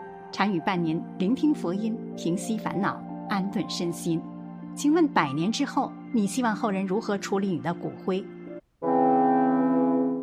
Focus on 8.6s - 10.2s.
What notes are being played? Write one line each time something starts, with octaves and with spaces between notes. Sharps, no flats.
C#3 E3 C4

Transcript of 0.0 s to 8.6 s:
禅语伴您聆听佛音，平息烦恼，安顿身心。请问百年之后，你希望后人如何处理你的骨灰？